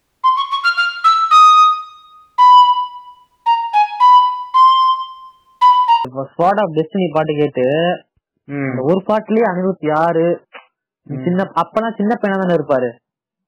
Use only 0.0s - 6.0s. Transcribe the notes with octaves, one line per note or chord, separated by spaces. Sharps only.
C6
C#6
C#6
F6
F6
E6
D#6
B5
A#5
G#5
B5
C6
B5
A#5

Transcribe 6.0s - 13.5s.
ஸ்பாட் ஆஃப் டெஸ்டினி பாட்டு கேட்டு ஒரு பாட்டுலயே அனிருத் யாரு? சின்ன அப்பெல்லாம் சின்ன பையனா தானே இருப்பாரு.